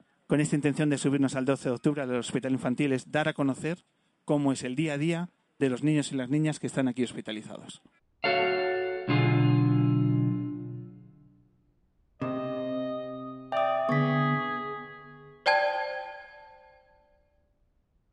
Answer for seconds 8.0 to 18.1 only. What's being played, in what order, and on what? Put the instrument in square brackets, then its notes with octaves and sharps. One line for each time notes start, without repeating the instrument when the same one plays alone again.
[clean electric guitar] F#4 A4 C#5 F5
B1 D3 F4 G#4
[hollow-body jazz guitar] C3 [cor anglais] D#5
[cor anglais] D5 [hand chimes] E5 D#6 [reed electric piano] G5
[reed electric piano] D3 B3 [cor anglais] G#4 [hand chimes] C#6 B6
[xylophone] C5 D5 G5 A5 G#6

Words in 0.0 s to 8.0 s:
con esta intención de subirnos al 12 de octubre al hospital infantil es dar a conocer cómo es el día a día de los niños y las niñas que están aquí hospitalizados.